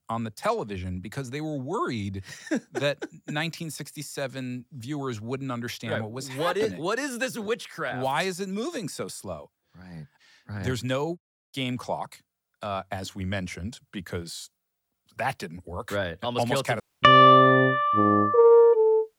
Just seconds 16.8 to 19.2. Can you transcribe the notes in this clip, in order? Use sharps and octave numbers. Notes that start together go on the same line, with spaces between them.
C3 D5
G#2
A#4
A4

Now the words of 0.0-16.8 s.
on the television because they were worried that 1967 viewers wouldn't understand Right. what was What is- happening. what is this witchcraft? Why is it moving so slow? Right. Right. There's no game clock, uh, as we mentioned, because that didn't work. Right. Almost, almost killed